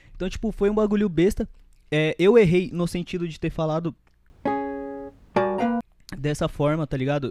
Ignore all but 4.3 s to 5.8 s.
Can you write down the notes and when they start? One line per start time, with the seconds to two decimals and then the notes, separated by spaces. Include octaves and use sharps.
4.45 C#4 G#4
5.36 G3 F#4 A#4 D5 G#5 A5
5.58 A#3 C4 B4 F5 G5 A#5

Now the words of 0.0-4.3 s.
Então, tipo, foi um bagulho besta. É, eu errei no sentido de ter falado